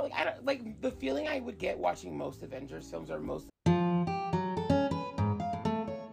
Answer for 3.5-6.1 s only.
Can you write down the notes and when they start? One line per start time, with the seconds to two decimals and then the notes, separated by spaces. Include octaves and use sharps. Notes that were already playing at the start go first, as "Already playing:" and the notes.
3.66 F3
4.07 G4
4.33 F#3
4.57 A4
4.70 C#4
4.91 B4
5.18 G#2
5.40 F5
5.53 A2
5.65 A3
5.87 C#5